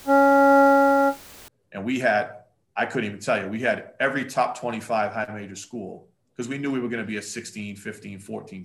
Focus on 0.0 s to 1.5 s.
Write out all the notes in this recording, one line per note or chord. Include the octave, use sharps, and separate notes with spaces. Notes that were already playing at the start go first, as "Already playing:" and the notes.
C#4